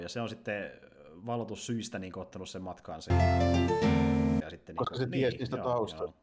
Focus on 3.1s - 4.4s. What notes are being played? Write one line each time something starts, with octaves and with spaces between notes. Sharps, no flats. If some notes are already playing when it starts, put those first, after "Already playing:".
Already playing: F2 C3 F3 C4 F4
E5
D5
G4
A4
E2 D3 A3 C4 A#4